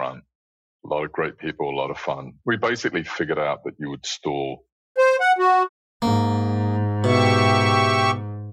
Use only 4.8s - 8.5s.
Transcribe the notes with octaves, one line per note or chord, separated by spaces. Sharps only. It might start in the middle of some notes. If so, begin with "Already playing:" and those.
C5
F#5
F#4
G#2 A#3
B2 G4 E5 C#6